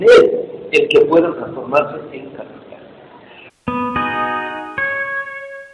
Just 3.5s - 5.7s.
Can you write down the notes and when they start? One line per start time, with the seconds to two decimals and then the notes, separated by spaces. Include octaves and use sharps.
3.68 B3
3.96 D#4 F#4 G#4 D#5
4.78 C#5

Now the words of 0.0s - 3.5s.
él, el que pueda transformarse en capital.